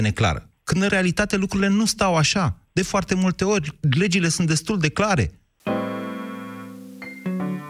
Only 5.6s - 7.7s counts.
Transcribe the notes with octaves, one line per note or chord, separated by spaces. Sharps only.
A2 G3 C4 B4 D#5
C7
F#3
D3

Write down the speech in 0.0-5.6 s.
neclară, când în realitate lucrurile nu stau așa. De foarte multe ori, legile sunt destul de clare.